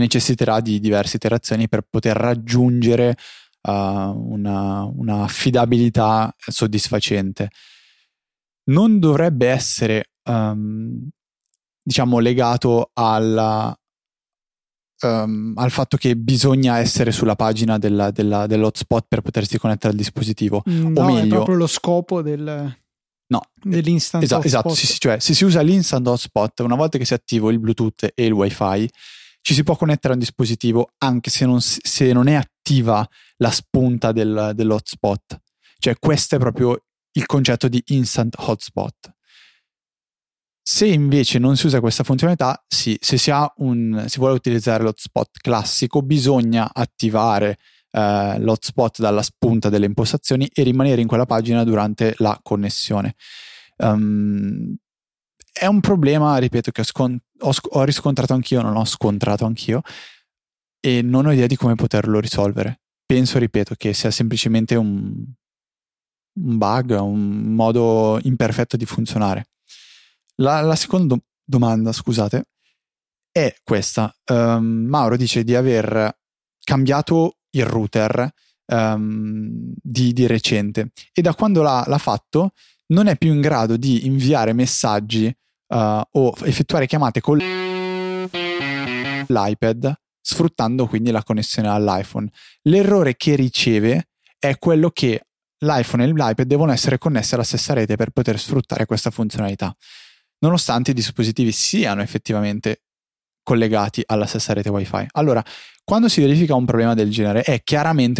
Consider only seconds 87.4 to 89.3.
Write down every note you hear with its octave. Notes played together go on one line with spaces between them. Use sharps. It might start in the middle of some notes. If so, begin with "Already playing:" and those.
Already playing: F#3
F3
C#3
B2
C#3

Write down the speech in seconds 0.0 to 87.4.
necessiterà di diverse iterazioni per poter raggiungere uh, una, una affidabilità soddisfacente. Non dovrebbe essere um, diciamo legato alla, um, al fatto che bisogna essere sulla pagina della, della, dell'hotspot per potersi connettere al dispositivo. Mm, no, o meglio, è proprio lo scopo del, no, dell'instant esatto, hotspot. Esatto, sì, sì, cioè se si usa l'instant hotspot, una volta che si attiva il Bluetooth e il WiFi, ci si può connettere a un dispositivo anche se non, se non è attiva la spunta del, dell'hotspot. Cioè questo è proprio il concetto di instant hotspot. Se invece non si usa questa funzionalità, sì, se si, un, si vuole utilizzare l'hotspot classico, bisogna attivare eh, l'hotspot dalla spunta delle impostazioni e rimanere in quella pagina durante la connessione. Um, è un problema, ripeto, che ho, scont- ho, sc- ho riscontrato anch'io, non ho scontrato anch'io, e non ho idea di come poterlo risolvere. Penso, ripeto, che sia semplicemente un, un bug, un modo imperfetto di funzionare. La, la seconda do- domanda, scusate, è questa. Um, Mauro dice di aver cambiato il router um, di, di, recente e da quando l'ha, l'ha, fatto non è più in grado di inviare messaggi uh, o effettuare chiamate con